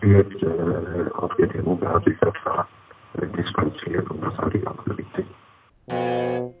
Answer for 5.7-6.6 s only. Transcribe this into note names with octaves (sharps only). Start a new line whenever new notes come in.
F2 B2